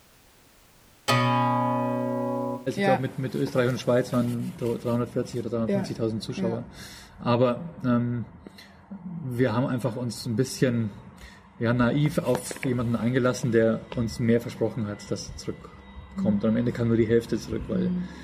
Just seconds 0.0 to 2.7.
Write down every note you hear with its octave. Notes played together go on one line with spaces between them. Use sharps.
B2 C#4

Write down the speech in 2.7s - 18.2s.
Also ich ja. glaube, mit, mit Österreich und Schweiz waren 340 oder 350.000 Zuschauer. Aber ähm, wir haben einfach uns ein bisschen ja, naiv auf jemanden eingelassen, der uns mehr versprochen hat, dass zurückkommt. Und am Ende kam nur die Hälfte zurück, weil,